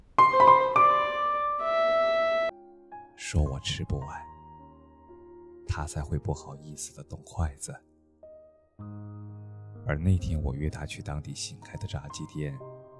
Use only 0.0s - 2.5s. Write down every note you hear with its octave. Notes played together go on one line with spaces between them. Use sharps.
C6
C5
B5
C6
D5 D6
E5